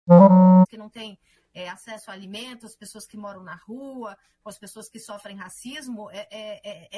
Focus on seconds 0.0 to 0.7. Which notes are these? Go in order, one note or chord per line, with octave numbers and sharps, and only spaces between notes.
F3
G3
F#3